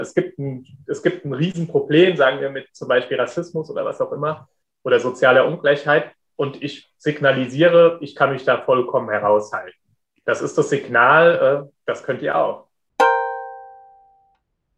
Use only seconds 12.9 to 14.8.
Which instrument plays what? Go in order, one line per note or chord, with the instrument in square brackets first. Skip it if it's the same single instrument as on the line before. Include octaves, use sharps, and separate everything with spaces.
[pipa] A#4 C5 G5